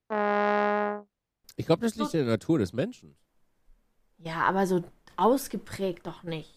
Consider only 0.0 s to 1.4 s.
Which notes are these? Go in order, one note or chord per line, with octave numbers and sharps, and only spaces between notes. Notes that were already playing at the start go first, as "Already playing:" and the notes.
G#3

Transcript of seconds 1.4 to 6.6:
Ich glaube, das liegt in der Natur des Menschen. Ja, aber so ausgeprägt doch nicht.